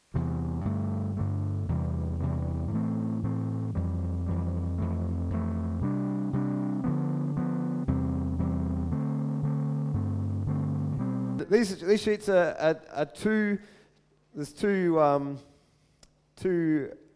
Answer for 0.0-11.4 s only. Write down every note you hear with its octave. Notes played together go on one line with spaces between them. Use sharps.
E2 C3 G3
G2 D3 A3
G2 D3 A3
E2 C3 E3 G3
E2 C3 E3 G3
A2 E3 A3 C4
A2 E3 A3 C4
F2 E3 G3
F2 E3 G3
F2 E3 A3
F2 E3 A3
C3 G3 D4
C3 G3 D4
D3 F3 B3
D3 F3 B3
E2 C3 G3 C4
E2 C3 G3 C4
D3 A3 C4
D3 A3 C4
G2 D3 A3 C4
G2 D3 A3 C4
B2 G3 C4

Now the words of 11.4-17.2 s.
these, these sheets are, are, are two, there's two, um, two